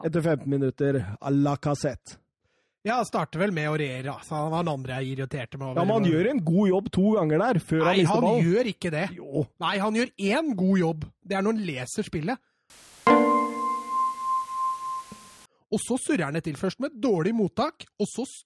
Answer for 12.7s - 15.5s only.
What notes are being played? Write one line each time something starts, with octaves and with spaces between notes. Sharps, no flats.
A#3 B3 D4 C6